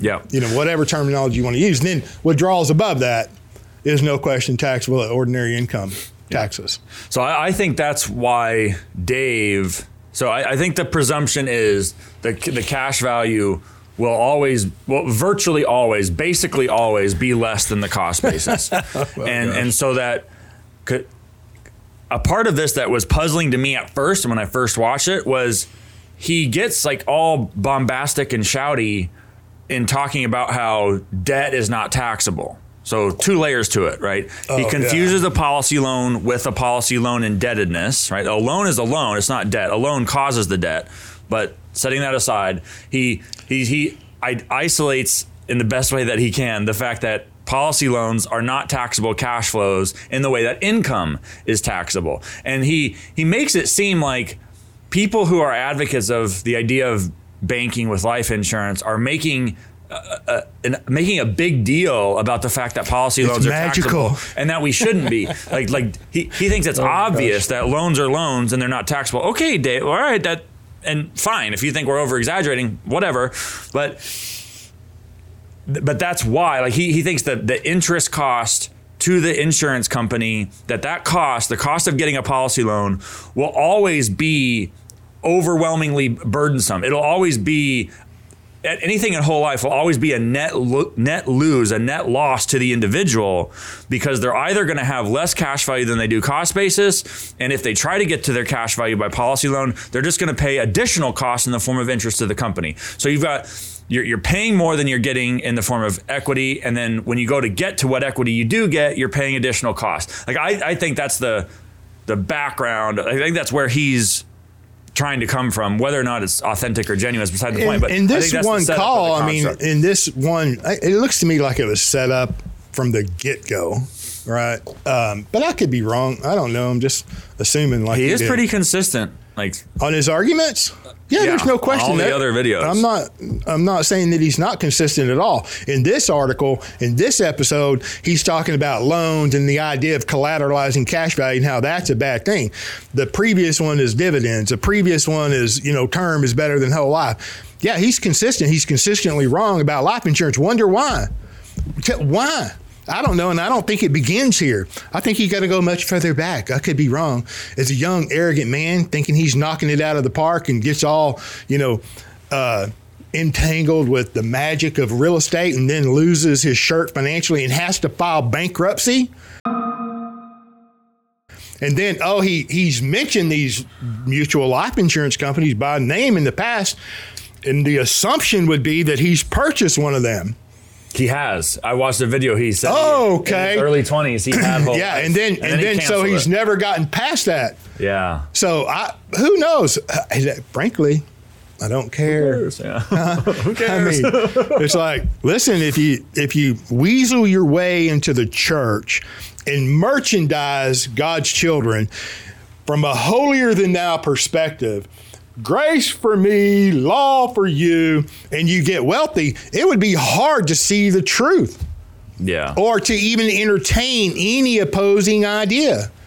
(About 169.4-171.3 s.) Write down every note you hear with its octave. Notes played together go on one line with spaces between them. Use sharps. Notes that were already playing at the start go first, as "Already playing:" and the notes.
A#3 D#6